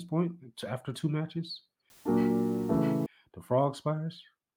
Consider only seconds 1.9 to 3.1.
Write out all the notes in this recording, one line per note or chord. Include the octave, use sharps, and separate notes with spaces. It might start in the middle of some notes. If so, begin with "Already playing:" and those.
A#2 F#3 A#3 D4
C#3 E3 A3